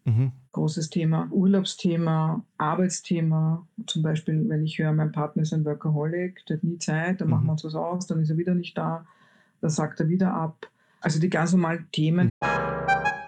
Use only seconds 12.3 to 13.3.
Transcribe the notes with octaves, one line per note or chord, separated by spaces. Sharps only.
C#2 C3 E3 G3 A#3 G#5
G5
G#5